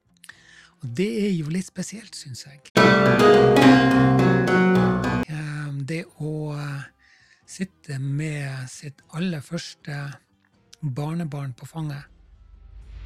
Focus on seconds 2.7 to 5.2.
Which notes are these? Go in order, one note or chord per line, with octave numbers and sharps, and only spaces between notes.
C2 G3 A3
B2
G#3 A#3
C2
C#4
C2 A#3 C4
C2
F#3
F#3
B1
B2